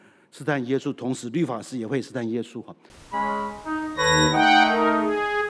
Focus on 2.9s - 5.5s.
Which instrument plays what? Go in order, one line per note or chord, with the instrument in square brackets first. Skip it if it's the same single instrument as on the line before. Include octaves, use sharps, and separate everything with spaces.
[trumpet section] G#3 C#4 B5
D#4
[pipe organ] D#2 A#6 [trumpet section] A4 B4 C#5
[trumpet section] A3 D#4 [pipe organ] F#5 G5
[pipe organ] A#4
G#4